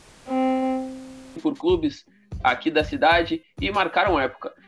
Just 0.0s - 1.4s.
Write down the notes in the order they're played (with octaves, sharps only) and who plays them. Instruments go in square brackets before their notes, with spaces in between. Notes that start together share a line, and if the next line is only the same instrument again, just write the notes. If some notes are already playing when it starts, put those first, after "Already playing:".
[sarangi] C4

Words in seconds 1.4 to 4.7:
por clubes aqui da cidade e marcaram época.